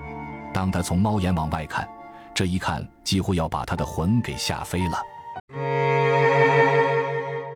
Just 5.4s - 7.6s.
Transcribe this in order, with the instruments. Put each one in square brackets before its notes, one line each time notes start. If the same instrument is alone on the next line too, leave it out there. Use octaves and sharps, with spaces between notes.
[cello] C#3 A#4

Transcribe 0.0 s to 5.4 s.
当他从猫眼往外看，这一看几乎要把他的魂给吓飞了。